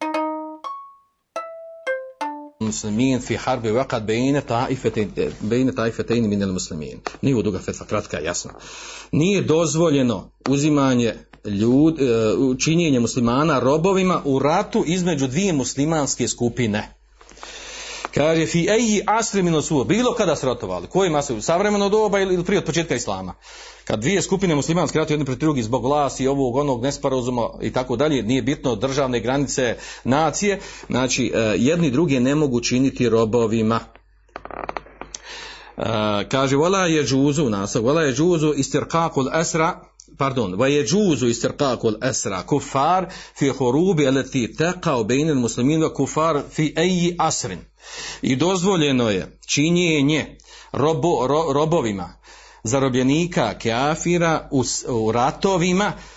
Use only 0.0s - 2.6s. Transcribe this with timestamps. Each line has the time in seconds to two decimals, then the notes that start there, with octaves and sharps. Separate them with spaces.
0.01 D#4
0.14 D#4
0.64 C#6
1.36 E5
1.87 C5
2.21 D4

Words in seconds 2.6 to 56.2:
muslimin fi harbi waqad bejne taifetain bejne taifetain min al muslimin. Nije duga fetva, kratka, jasno. Nije dozvoljeno uzimanje ljud, činjenje muslimana robovima u ratu između dvije muslimanske skupine. Kaže fi eji asri minosuo, bilo kada se ratovali, koji mase u savremeno doba ili prije od početka islama. Kad dvije skupine muslimanske ratuju jedni protiv drugih zbog glasi ovog onog nesporazuma i tako dalje, nije bitno državne granice nacije, znači jedni drugi ne mogu činiti robovima. kaže wala je džuzu nasav, wala je džuzu istirqaqul asra pardon, va je džuzu istirqaqul asra kufar fi hurubi alati taqa'u bejna muslimin wa kufar fi ayi asrin. I dozvoljeno je činjenje robo, ro, robovima zarobljenika kafira u, u ratovima